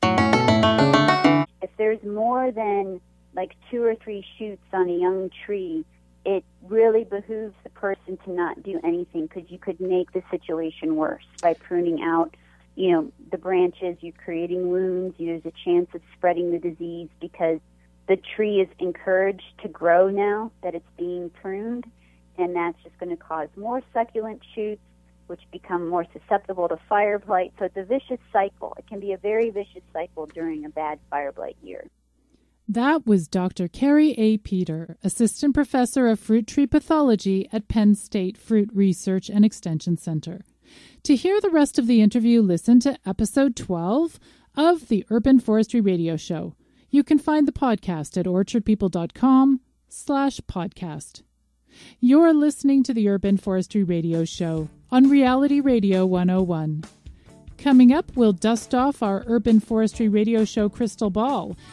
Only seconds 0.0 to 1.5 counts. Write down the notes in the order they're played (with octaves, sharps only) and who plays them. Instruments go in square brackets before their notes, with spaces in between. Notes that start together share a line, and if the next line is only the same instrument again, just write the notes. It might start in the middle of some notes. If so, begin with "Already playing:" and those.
[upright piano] A2 [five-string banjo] F#3
[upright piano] A2 [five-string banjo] C#4
[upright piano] B2 [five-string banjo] A4
[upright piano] A2 [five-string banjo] E4
[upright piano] A2 [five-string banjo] A3
[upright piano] C#3 [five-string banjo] D4
[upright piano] D3 [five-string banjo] A3
[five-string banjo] F#4
[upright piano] D3 [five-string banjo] E3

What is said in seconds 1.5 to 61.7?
if there's more than like two or three shoots on a young tree, it really behooves the person to not do anything because you could make the situation worse by pruning out, you know, the branches. You're creating wounds. There's a chance of spreading the disease because the tree is encouraged to grow now that it's being pruned, and that's just going to cause more succulent shoots, which become more susceptible to fire blight. So it's a vicious cycle. It can be a very vicious cycle during a bad fire blight year. That was Dr. Kari A. Peter, Assistant Professor of Fruit Tree Pathology at Penn State Fruit Research and Extension Center. To hear the rest of the interview, listen to episode 12 of the Urban Forestry Radio Show. You can find the podcast at orchardpeople.com slash podcast. You're listening to the Urban Forestry Radio Show on Reality Radio 101. Coming up, we'll dust off our urban forestry radio show crystal ball